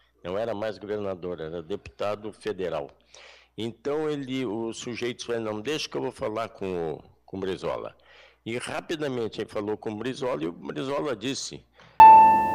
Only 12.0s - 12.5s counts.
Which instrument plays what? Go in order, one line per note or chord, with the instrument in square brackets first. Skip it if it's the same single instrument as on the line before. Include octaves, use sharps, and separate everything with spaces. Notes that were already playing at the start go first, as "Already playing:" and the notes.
Already playing: [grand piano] A5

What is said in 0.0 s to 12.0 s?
não era mais governador, era deputado federal. Então, ele, o sujeito falou: não, deixa que eu vou falar com o, com o Brizola. E rapidamente ele falou com o Brizola e o Brizola disse: